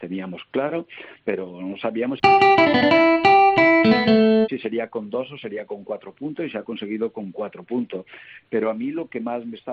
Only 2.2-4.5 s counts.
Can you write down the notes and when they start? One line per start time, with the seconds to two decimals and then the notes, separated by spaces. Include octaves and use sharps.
2.24 G4
2.42 G4
2.58 E4
2.67 D4
2.74 B3
2.83 D4
2.91 E4
3.25 G4
3.58 E4
3.85 A3
3.91 B3
4.07 A3